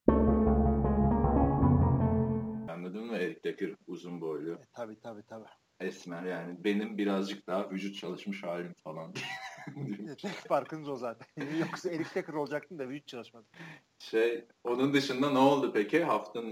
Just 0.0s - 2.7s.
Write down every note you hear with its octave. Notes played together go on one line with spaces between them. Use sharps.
C#2 A3
C#3
C#2
C#3
C#2 G#3
C#3
A#3
C#2
C#4
C#3
F2 B3
C3 A#3
A3